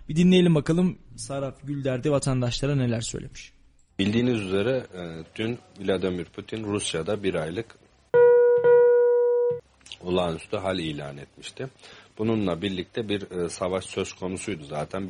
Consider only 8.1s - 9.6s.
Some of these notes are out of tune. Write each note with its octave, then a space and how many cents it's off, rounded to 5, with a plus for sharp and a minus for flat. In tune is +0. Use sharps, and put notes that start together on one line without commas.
B4 -40
B4 -40